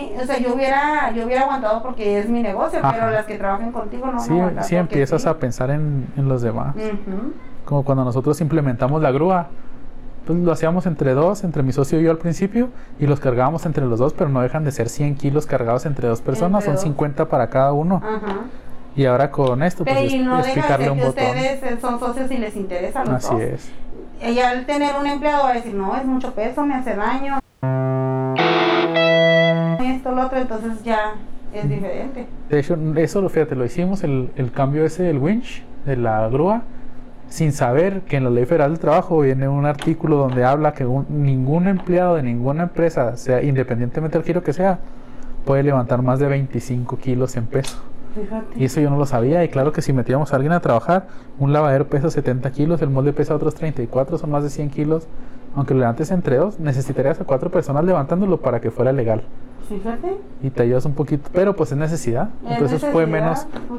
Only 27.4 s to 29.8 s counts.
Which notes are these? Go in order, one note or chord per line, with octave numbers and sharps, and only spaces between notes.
C3
E3 F4 A4 F#5
E5